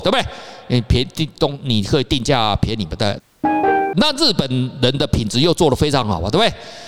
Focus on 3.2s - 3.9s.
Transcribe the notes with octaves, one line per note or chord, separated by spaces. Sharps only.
D#4 G#5
G4 A#4 G5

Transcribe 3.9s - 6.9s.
那日本人的品质又做得非常好吧？对不对？